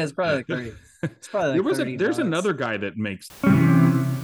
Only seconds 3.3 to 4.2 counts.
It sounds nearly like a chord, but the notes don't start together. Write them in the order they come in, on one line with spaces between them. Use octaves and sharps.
C#4 G3 C3 E3